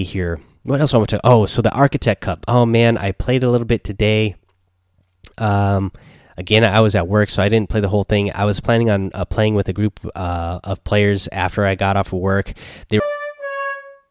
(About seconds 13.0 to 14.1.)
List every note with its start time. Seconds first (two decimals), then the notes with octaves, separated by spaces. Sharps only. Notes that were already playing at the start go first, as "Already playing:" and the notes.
Already playing: D5
13.41 C#5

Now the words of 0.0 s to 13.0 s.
here. What else i want to oh so the architect cup. Oh man i played a little bit today. Um again, I was at work, so I didn't play the whole thing. I was planning on uh, playing with a group uh, of players after I got off of work. They